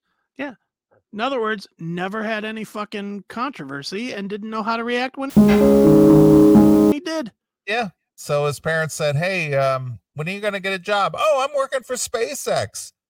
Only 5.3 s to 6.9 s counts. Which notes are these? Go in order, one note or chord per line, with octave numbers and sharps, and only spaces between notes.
G#3
C#4
D#3
D#3
D#3
G#3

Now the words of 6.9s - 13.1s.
he did. Yeah. So his parents said, "Hey, um, When are you going to get a job? Oh, I'm working for SpaceX.